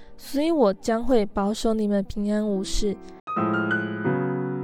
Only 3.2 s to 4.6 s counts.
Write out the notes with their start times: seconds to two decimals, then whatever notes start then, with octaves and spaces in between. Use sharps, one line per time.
3.27 D#6
3.36 A2 F3 G#3 E6
3.54 F6
3.71 F#6
4.04 C#3 F#3 B3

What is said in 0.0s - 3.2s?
所以我将会保守你们平安无事。